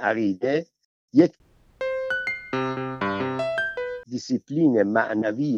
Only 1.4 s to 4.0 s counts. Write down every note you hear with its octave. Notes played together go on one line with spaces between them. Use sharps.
C5
F#6
C7
C3
C3
G2
C3
E5
G6
B4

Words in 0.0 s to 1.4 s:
عقیده یک